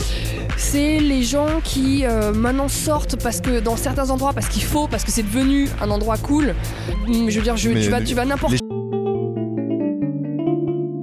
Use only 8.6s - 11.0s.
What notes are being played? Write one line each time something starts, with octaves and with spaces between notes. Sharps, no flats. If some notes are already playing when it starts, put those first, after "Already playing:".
Already playing: A3 A4
A#2 G4
A3 G4
G4
A#2 F4
A3 E4
A3 C#4
E4
G3 D4
D3 C#4
A#3 D4
E4
D3 F4
D3 F4